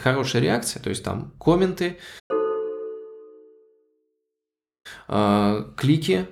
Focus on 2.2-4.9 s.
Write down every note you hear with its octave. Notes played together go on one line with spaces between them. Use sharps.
D#4 F#4 A4 C5